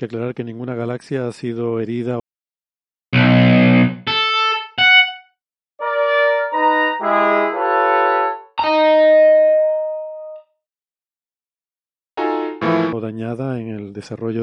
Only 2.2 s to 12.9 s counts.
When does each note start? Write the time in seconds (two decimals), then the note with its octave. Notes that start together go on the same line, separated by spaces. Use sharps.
3.13 B1
4.07 A4
4.78 F#5
5.81 A#4 D5
6.53 D#4 B4 A#5
7.01 G#3 E4 G4 G#4
7.53 F4 G4 A4 B4 C#5
8.59 D#5 A#5
12.17 D#4 F4 F#4 A4 G#5 A#5
12.61 A2 E3 F3 A#3 E4